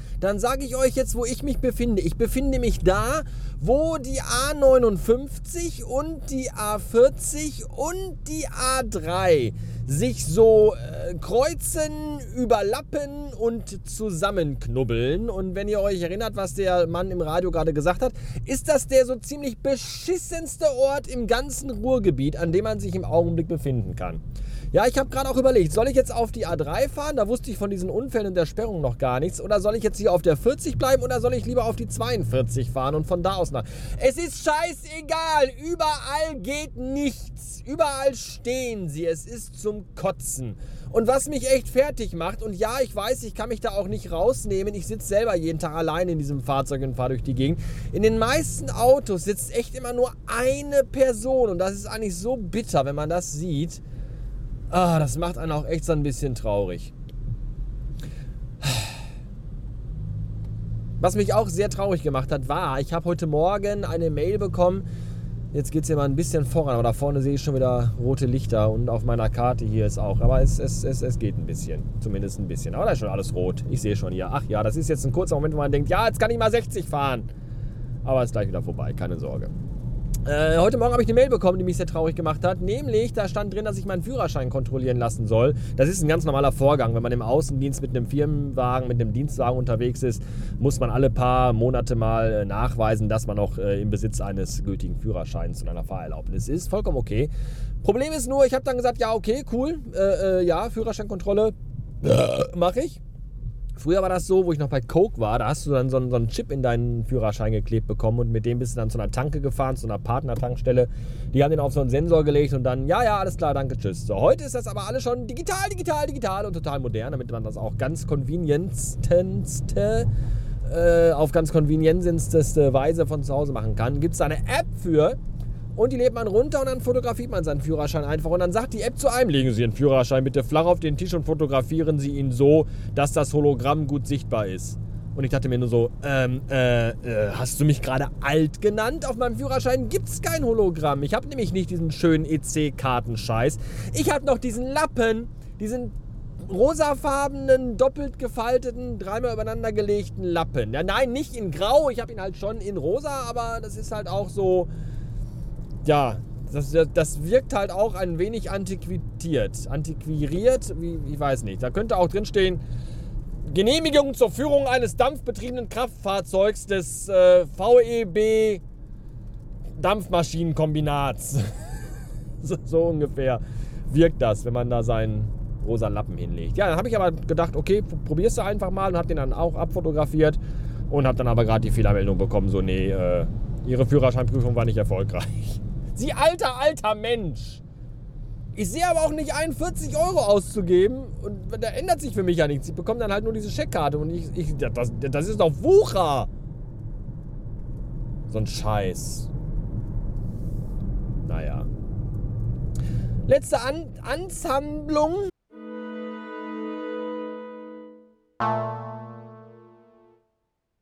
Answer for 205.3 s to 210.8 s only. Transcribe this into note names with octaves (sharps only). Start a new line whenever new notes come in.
A3 D#4 B4
A#2 A3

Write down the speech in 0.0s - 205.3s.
dann sage ich euch jetzt, wo ich mich befinde. Ich befinde mich da, wo die A59 und die A40 und die A3 sich so äh, kreuzen, überlappen und zusammenknubbeln. Und wenn ihr euch erinnert, was der Mann im Radio gerade gesagt hat, ist das der so ziemlich beschissenste Ort im ganzen Ruhrgebiet, an dem man sich im Augenblick befinden kann. Ja, ich habe gerade auch überlegt, soll ich jetzt auf die A3 fahren? Da wusste ich von diesen Unfällen und der Sperrung noch gar nichts. Oder soll ich jetzt hier auf der 40 bleiben oder soll ich lieber auf die 42 fahren und von da aus nach? Es ist scheißegal. Überall geht nichts. Überall stehen sie. Es ist zum Kotzen. Und was mich echt fertig macht, und ja, ich weiß, ich kann mich da auch nicht rausnehmen. Ich sitze selber jeden Tag allein in diesem Fahrzeug und fahre durch die Gegend. In den meisten Autos sitzt echt immer nur eine Person. Und das ist eigentlich so bitter, wenn man das sieht. Ah, das macht einen auch echt so ein bisschen traurig. Was mich auch sehr traurig gemacht hat, war, ich habe heute Morgen eine Mail bekommen. Jetzt geht es hier mal ein bisschen voran, aber da vorne sehe ich schon wieder rote Lichter und auf meiner Karte hier ist auch. Aber es, es, es, es geht ein bisschen, zumindest ein bisschen. Aber da ist schon alles rot. Ich sehe schon hier. Ach ja, das ist jetzt ein kurzer Moment, wo man denkt, ja, jetzt kann ich mal 60 fahren. Aber es ist gleich wieder vorbei, keine Sorge. Äh, heute Morgen habe ich eine Mail bekommen, die mich sehr traurig gemacht hat. Nämlich, da stand drin, dass ich meinen Führerschein kontrollieren lassen soll. Das ist ein ganz normaler Vorgang. Wenn man im Außendienst mit einem Firmenwagen, mit einem Dienstwagen unterwegs ist, muss man alle paar Monate mal äh, nachweisen, dass man noch äh, im Besitz eines gültigen Führerscheins und einer Fahrerlaubnis ist. Vollkommen okay. Problem ist nur, ich habe dann gesagt, ja, okay, cool, äh, äh ja, Führerscheinkontrolle mache ich. Früher war das so, wo ich noch bei Coke war, da hast du dann so einen, so einen, Chip in deinen Führerschein geklebt bekommen und mit dem bist du dann zu einer Tanke gefahren, zu einer Partnertankstelle. Die haben den auf so einen Sensor gelegt und dann, ja, ja, alles klar, danke, tschüss. So, heute ist das aber alles schon digital, digital, digital und total modern, damit man das auch ganz convenienteste, äh, auf ganz convenienteste Weise von zu Hause machen kann. Gibt es da eine App für, und die lädt man runter und dann fotografiert man seinen Führerschein einfach. Und dann sagt die App zu einem, legen Sie Ihren Führerschein bitte flach auf den Tisch und fotografieren Sie ihn so, dass das Hologramm gut sichtbar ist. Und ich dachte mir nur so, ähm, äh, äh, hast du mich gerade alt genannt? Auf meinem Führerschein gibt es kein Hologramm. Ich habe nämlich nicht diesen schönen EC-Kartenscheiß. Ich habe noch diesen Lappen, diesen rosafarbenen, doppelt gefalteten, dreimal übereinander gelegten Lappen. Ja, nein, nicht in grau. Ich habe ihn halt schon in rosa, aber das ist halt auch so ja, das, das wirkt halt auch ein wenig antiquiert. Antiquiriert, wie, ich weiß nicht. Da könnte auch drinstehen, Genehmigung zur Führung eines dampfbetriebenen Kraftfahrzeugs des äh, VEB Dampfmaschinenkombinats. so, ungefähr wirkt das, wenn man da seinen rosa Lappen hinlegt. Ja, dann habe ich aber gedacht, okay, probierst du einfach mal und habe den dann auch abfotografiert und habe dann aber gerade die Fehlermeldung bekommen, so nee, äh, ihre Führerscheinprüfung war nicht erfolgreich. Sie alter, alter Mensch. Ich sehe aber auch nicht ein, 40 Euro auszugeben und da ändert sich für mich ja nichts. Ich bekomme dann halt nur diese Scheckkarte und ich, ich das, das ist doch Wucher. So ein Scheiß. Naja. Letzte An Ansammlung